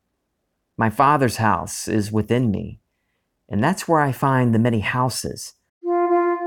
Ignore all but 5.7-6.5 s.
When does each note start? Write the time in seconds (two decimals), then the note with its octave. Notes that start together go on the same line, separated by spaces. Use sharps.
5.83 F4
6.08 F4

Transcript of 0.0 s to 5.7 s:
My Father's house is within me, and that's where I find the many houses,